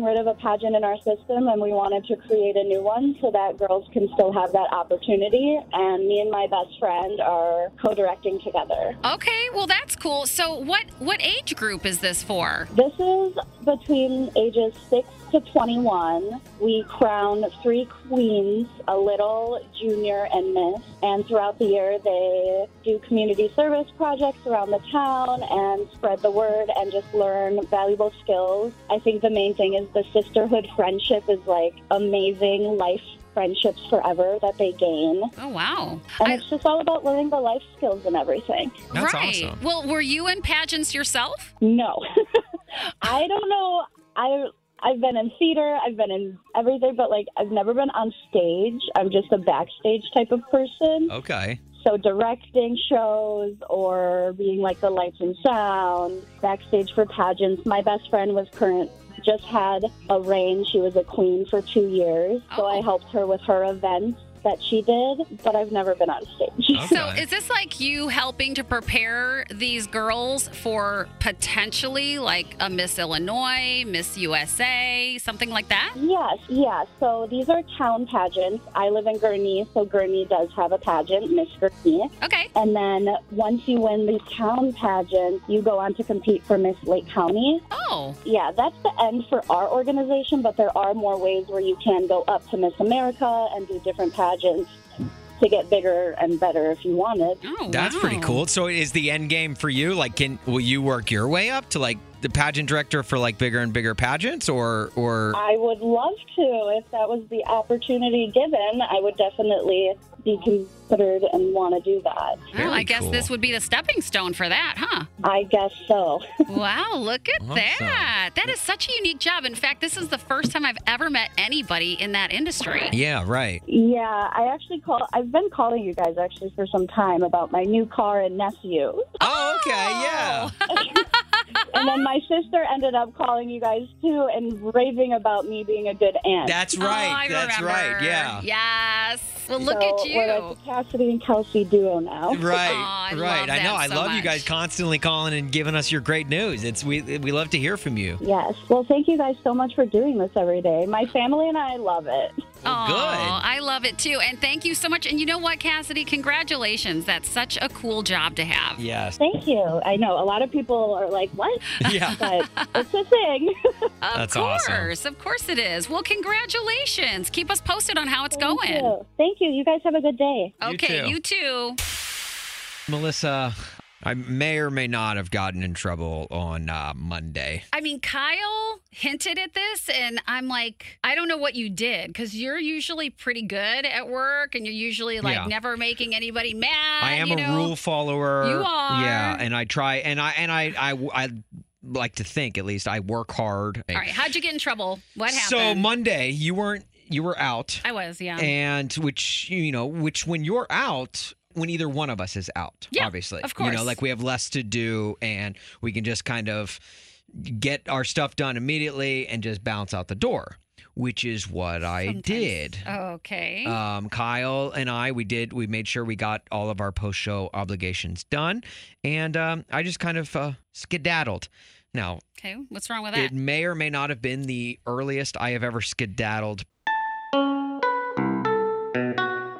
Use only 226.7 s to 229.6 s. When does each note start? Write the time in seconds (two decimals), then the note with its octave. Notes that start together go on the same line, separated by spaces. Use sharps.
226.87 A5
227.33 C#4
227.83 B4
228.17 C2
228.45 A4
228.95 B2
229.18 F#4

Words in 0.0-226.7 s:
rid of a pageant in our system and we wanted to create a new one so that girls can still have that opportunity. And me and my best friend are co directing together. Okay, well that's cool. So what what age group is this for? This is between ages 6 to 21. We crown three queens, a little, junior, and miss. And throughout the year, they do community service projects around the town and spread the word and just learn valuable skills. I think the main thing is the sisterhood friendship is like amazing life friendships forever that they gain. Oh wow. And it's just all about learning the life skills and everything. That's right. Well, were you in pageants yourself? No. I don't know. I I've been in theater, I've been in everything, but like I've never been on stage. I'm just a backstage type of person. Okay. So directing shows or being like the lights and sound, backstage for pageants. My best friend was current just had a reign. She was a queen for two years. So I oh. helped her with her events that she did, but I've never been on stage. So is this like you helping to prepare these girls for potentially like a Miss Illinois, Miss USA, something like that? Yes, yes. So these are town pageants. I live in Gurnee, so Gurnee does have a pageant, Miss Gurnee. Okay. And then once you win the town pageant, you go on to compete for Miss Lake County. Oh. Yeah, that's the end for our organization, but there are more ways where you can go up to Miss America and do different pageants to get bigger and better if you wanted. Oh, That's pretty oh, cool. So is the end game for you? Like, can will you work your way up to like the pageant director for like bigger and bigger pageants, or or I would love to. If that was the opportunity given, I would definitely be considered and want to do that. Well, I guess this would be the stepping stone for that, huh? I guess so. Wow, look at Awesome. that. That is such a unique job. In fact, this is the first time I've ever met anybody in that industry. yeah, right. Yeah, I actually call. I've been calling you guys actually for some time about my new car and nephew. Oh, okay, yeah. and then my sister ended up calling you guys too and raving about me being a good aunt. That's oh, right. Oh, I remember. Right. Yeah. Yes. Well, look So at you. We're like the Cassidy and Kelsey duo now. Right, right. I know. I love you guys constantly calling and giving us your great news. It's we we love to hear from you. Yes. Well, thank you guys so much for doing this every day. My family and I love it. Oh, I love it too. And thank you so much. And you know what, Cassidy? Congratulations. That's such a cool job to have. Yes. Thank you. I know a lot of people are like, "What?" Yeah. but it's a thing. Of That's awesome. Of course it is. Well, congratulations. Keep us posted on how it's Thank going. you. Thank you. You guys have a good day. Okay, too. you too. Melissa, I may or may not have gotten in trouble on uh, Monday. I mean, Kyle hinted at this, and I'm like, I don't know what you did because you're usually pretty good at work and you're usually like Yeah. never making anybody mad. I am you a know? rule follower. You are. Yeah, and I try and I and I I, I like to think at least I work hard. All right, how'd you get in trouble? What happened? So? Monday, you weren't you were out. I was, yeah. And which you know, which when you're out, when either one of us is out, Yeah, obviously, of course. you know, like we have less to do, and we can just kind of get our stuff done immediately and just bounce out the door, which is what I did. okay. Um, Kyle and I, we did. We made sure we got all of our post-show obligations done, and um, I just kind of uh, skedaddled. Now, okay, what's wrong with that? it may or may not have been the earliest I have ever skedaddled